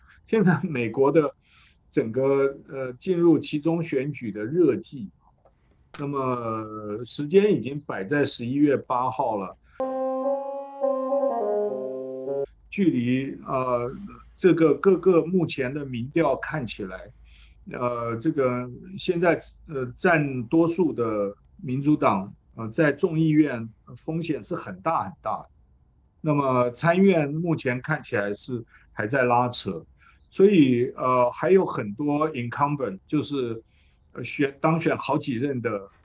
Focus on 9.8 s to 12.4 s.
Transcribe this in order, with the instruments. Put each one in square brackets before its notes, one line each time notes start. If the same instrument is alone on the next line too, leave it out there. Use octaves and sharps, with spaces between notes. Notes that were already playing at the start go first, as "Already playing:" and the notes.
Already playing: [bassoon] C4
C#4
C4
C#4
C4
A#3
G#3
C3
C#3